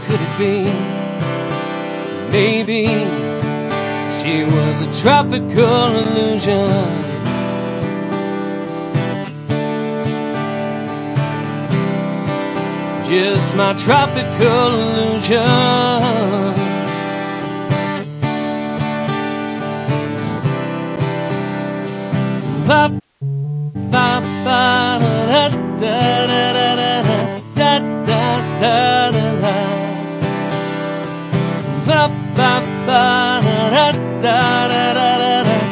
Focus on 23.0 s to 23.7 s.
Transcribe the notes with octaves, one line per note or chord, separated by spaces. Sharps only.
C#3
D3